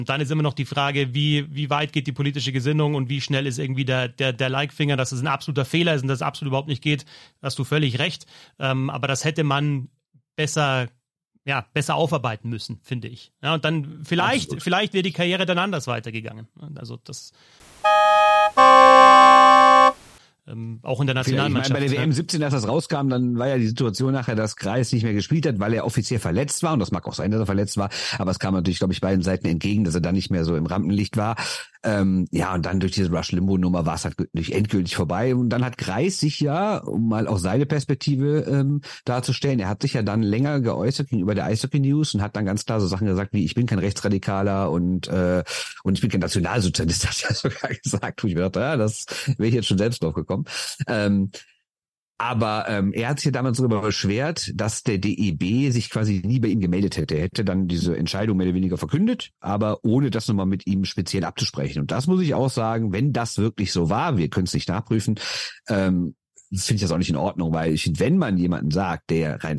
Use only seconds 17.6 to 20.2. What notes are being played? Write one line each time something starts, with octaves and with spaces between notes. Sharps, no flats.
D#5 G#5
C4 C5 D5 C#6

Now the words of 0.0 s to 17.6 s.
Und dann ist immer noch die Frage, wie, wie weit geht die politische Gesinnung und wie schnell ist irgendwie der, der, der Like Finger, dass es ein absoluter Fehler ist und dass es absolut überhaupt nicht geht, hast du völlig recht. Ähm, aber das hätte man besser ja, besser aufarbeiten müssen, finde ich. Ja, und dann vielleicht, Absolut. vielleicht wäre die Karriere dann anders weitergegangen. Also das